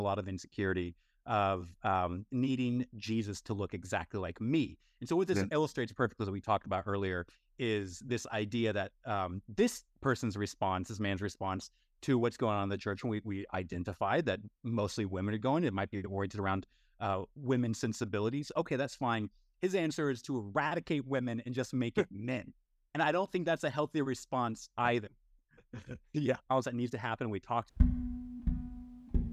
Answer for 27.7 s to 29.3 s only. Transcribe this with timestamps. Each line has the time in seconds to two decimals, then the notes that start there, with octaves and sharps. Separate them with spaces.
27.80 B3
28.47 B3
29.14 A#3